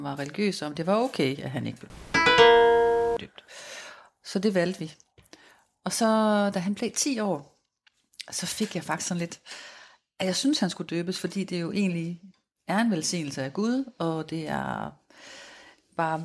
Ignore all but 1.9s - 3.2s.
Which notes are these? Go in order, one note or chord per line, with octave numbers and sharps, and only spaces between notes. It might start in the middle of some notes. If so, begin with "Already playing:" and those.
E4
B4
A#3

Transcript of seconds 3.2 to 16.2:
døbt. Så det valgte vi. Og så, da han blev 10 år, så fik jeg faktisk sådan lidt, at jeg synes, han skulle døbes, fordi det jo egentlig er en velsignelse af Gud, og det er bare